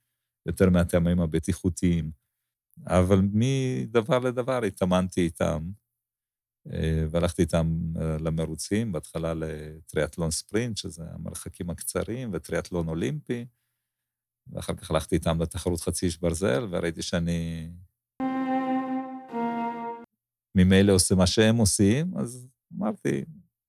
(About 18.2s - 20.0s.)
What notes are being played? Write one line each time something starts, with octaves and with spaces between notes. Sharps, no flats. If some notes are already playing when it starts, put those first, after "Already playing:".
Already playing: C4
A#3